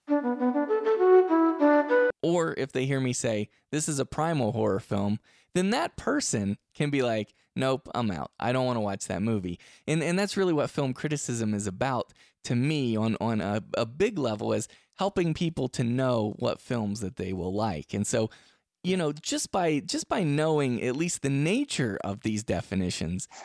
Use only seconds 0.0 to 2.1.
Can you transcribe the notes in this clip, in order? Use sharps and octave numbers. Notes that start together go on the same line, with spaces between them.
D4
B3
B3
D4
A4
A4
F#4
E4
D4
B4